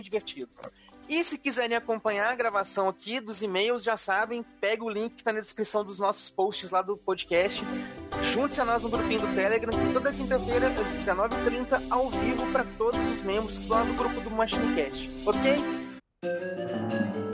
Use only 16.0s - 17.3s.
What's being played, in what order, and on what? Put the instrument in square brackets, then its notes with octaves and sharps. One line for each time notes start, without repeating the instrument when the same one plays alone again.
[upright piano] F3 [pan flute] C5
[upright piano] F#3 [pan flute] C#5
[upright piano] F3 [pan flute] D5
[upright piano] B2
[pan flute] D5
[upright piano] A2
A#2
[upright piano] A2 [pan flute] C#5
[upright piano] G#2
G2
[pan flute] A4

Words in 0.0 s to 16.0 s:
divertido. E se quiserem acompanhar a gravação aqui dos e-mails, já sabem, pega o link que tá na descrição dos nossos posts lá do podcast. Junte-se a nós no grupinho do Telegram, que toda quinta-feira, às 19h30, ao vivo, para todos os membros lá do grupo do Machinecast. Ok?